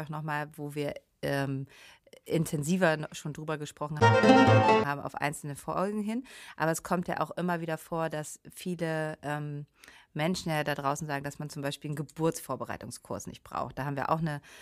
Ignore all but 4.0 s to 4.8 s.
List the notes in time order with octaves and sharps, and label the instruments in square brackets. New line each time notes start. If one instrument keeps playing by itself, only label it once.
[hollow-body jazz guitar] A2 [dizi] A#4
[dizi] C5
[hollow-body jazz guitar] A3 [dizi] C5
[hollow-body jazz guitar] C4
[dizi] A#4
[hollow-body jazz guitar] A2 [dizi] C5
[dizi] A5
[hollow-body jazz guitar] A3